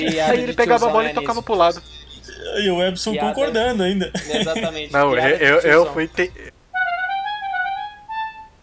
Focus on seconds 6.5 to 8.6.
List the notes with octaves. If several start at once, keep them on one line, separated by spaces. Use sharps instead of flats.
F#5
F5
F#5
G5
G#5
G5
F#5
G5
G#5
A5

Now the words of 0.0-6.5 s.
Piada aí ele pegava a bola e tocava pro lado. E o Piada. concordando ainda. Exatamente. Não, eu, eu, eu, fui te-